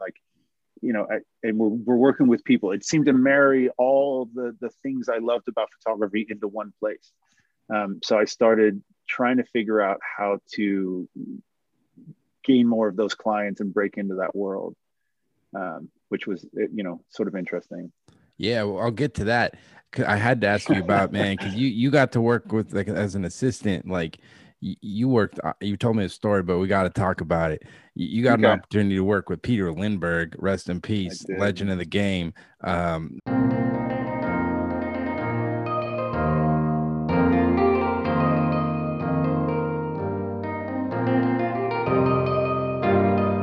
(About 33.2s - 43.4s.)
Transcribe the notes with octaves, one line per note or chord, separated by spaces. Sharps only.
C2 A#2 A#3 C4
C4
D#4
C4
D#4
F2 F3 A#3 D#4
C4
D#4
C4
D#4
A#2 A#3 D#4
D#5
D#5
C5
D#2 D#3 A#3
F2 F3 A#3 A#4
F4
G4
C5
A#4
F2 D#3 A#3 C5
D#5
C5
D#5
F2 D#3 A#3 D#5
C5
A#4
G2 G3 A#3
D#4
C4
A#2 F3 A#3 C4
C4
C4
F4
G4
A#4
F2 C3 G3 D#5
D#5
D#5
D#5
G2 G3 A#3 F4
D#5